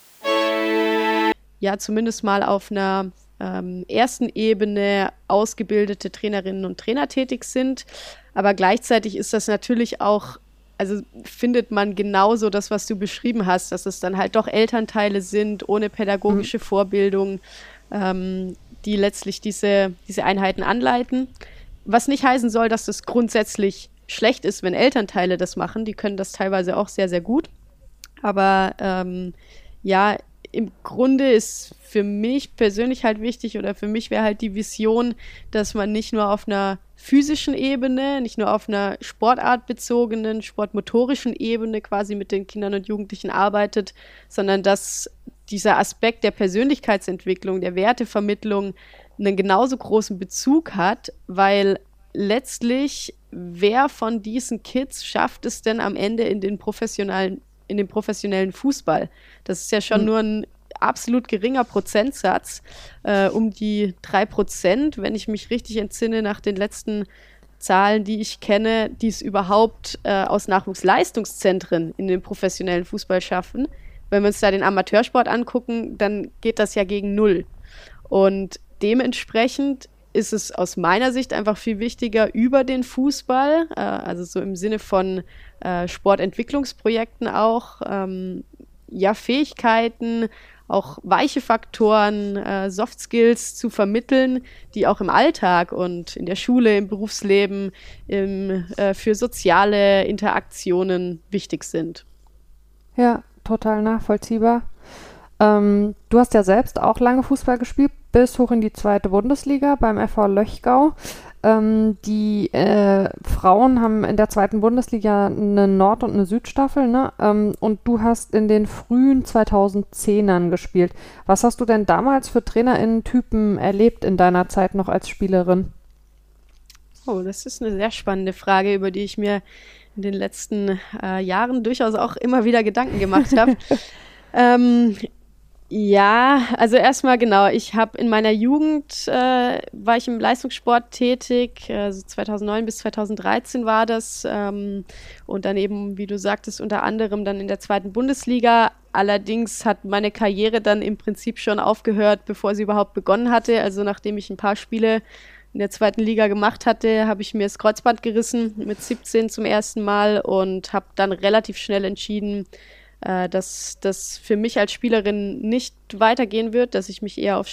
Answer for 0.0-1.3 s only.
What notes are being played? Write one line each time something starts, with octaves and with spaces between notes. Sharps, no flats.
A3 E4 A4 C#5 C#6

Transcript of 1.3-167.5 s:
ja, zumindest mal auf einer ähm, ersten Ebene ausgebildete Trainerinnen und Trainer tätig sind. Aber gleichzeitig ist das natürlich auch, also findet man genauso das, was du beschrieben hast, dass es dann halt doch Elternteile sind ohne pädagogische mhm. Vorbildung, ähm, die letztlich diese, diese Einheiten anleiten. Was nicht heißen soll, dass es grundsätzlich schlecht ist, wenn Elternteile das machen. Die können das teilweise auch sehr, sehr gut. Aber ähm, ja, im Grunde ist für mich persönlich halt wichtig oder für mich wäre halt die Vision, dass man nicht nur auf einer physischen Ebene, nicht nur auf einer sportartbezogenen, sportmotorischen Ebene quasi mit den Kindern und Jugendlichen arbeitet, sondern dass dieser Aspekt der Persönlichkeitsentwicklung, der Wertevermittlung einen genauso großen Bezug hat, weil letztlich wer von diesen Kids schafft es denn am Ende in den professionellen in den professionellen Fußball. Das ist ja schon mhm. nur ein absolut geringer Prozentsatz, äh, um die drei Prozent, wenn ich mich richtig entsinne, nach den letzten Zahlen, die ich kenne, die es überhaupt äh, aus Nachwuchsleistungszentren in den professionellen Fußball schaffen. Wenn wir uns da den Amateursport angucken, dann geht das ja gegen null. Und dementsprechend ist es aus meiner Sicht einfach viel wichtiger über den Fußball, äh, also so im Sinne von äh, Sportentwicklungsprojekten auch, ähm, ja, Fähigkeiten, auch weiche Faktoren, äh, Soft Skills zu vermitteln, die auch im Alltag und in der Schule, im Berufsleben, im, äh, für soziale Interaktionen wichtig sind. Ja, total nachvollziehbar. Ähm, du hast ja selbst auch lange Fußball gespielt, bis hoch in die zweite Bundesliga beim FV Löchgau. Ähm, die äh, Frauen haben in der zweiten Bundesliga eine Nord- und eine Südstaffel, ne? Ähm, und du hast in den frühen 2010ern gespielt. Was hast du denn damals für TrainerInnen-Typen erlebt in deiner Zeit noch als Spielerin? Oh, das ist eine sehr spannende Frage, über die ich mir in den letzten äh, Jahren durchaus auch immer wieder Gedanken gemacht habe. ähm, ja, also erstmal genau, ich habe in meiner Jugend, äh, war ich im Leistungssport tätig, also 2009 bis 2013 war das ähm, und dann eben, wie du sagtest, unter anderem dann in der zweiten Bundesliga. Allerdings hat meine Karriere dann im Prinzip schon aufgehört, bevor sie überhaupt begonnen hatte. Also nachdem ich ein paar Spiele in der zweiten Liga gemacht hatte, habe ich mir das Kreuzband gerissen mit 17 zum ersten Mal und habe dann relativ schnell entschieden, äh, dass das für mich als Spielerin nicht weitergehen wird, dass ich mich eher aufs